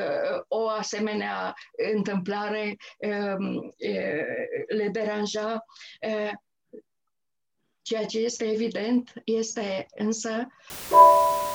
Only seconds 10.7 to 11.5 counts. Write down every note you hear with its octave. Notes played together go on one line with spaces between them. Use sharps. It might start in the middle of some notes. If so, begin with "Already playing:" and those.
G4 C5 D5 E5 B5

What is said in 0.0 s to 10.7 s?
o asemenea întâmplare le deranja. Ceea ce este evident este însă